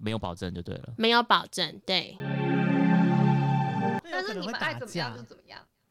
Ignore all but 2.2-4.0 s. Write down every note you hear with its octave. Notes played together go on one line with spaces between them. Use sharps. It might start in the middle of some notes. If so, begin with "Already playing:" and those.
Already playing: C#3 F3 G#3 C#4 G5 A5
A#2 G3 A#3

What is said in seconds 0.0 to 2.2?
没有保证就对了。没有保证，对。